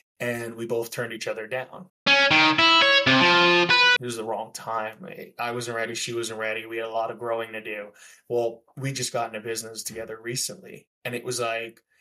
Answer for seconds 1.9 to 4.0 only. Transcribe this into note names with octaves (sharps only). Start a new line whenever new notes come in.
C#4
D#3
E4
C#5
C3
F3
B4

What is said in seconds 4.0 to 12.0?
It was the wrong time. I wasn't ready, she wasn't ready. We had a lot of growing to do. Well, we just got into business together recently, and it was like,